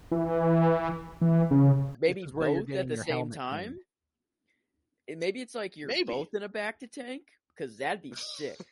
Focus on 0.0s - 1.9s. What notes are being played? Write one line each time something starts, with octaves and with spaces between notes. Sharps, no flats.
E3
E3
C#3